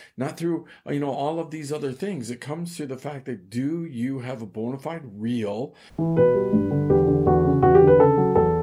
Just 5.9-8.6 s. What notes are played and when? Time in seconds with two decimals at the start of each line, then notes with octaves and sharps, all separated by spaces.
5.98 E3
6.17 B2 B4
6.34 G3
6.53 G2
6.71 D3
6.90 E2 G4
7.07 D3
7.26 E2 F#4
7.44 C#3
7.62 E2 F#4
7.75 G4
7.81 D3
7.87 B4
7.99 C#3 A4
8.18 F#3
8.35 E2 A4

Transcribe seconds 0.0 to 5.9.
not through, you know, all of these other things. It comes through the fact that do you have a bona fide real